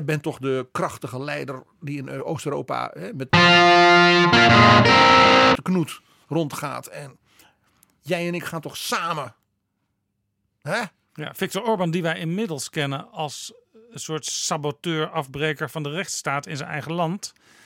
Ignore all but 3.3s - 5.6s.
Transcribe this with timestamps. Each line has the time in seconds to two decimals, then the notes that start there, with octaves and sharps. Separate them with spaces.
3.34 F3 F4
4.33 A#3 F4
4.49 A#2 G#3
4.85 C4 A#4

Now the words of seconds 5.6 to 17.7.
de knoet rondgaat. En jij en ik gaan toch samen. Hè? Ja, Viktor Orban, die wij inmiddels kennen als een soort saboteur, afbreker van de rechtsstaat in zijn eigen land.